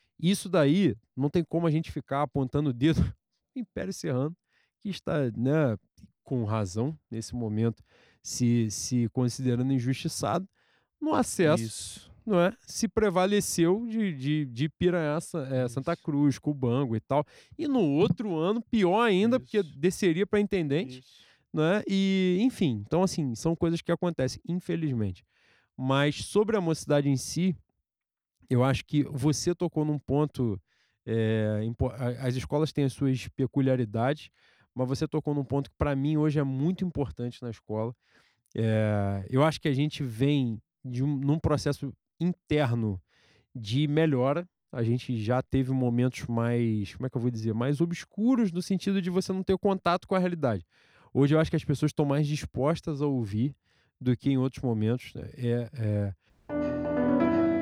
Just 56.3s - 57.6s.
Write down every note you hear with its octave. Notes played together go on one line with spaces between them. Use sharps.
E2 D4
B2
E2 D4
B3
B2
C#4
G2 E4
E3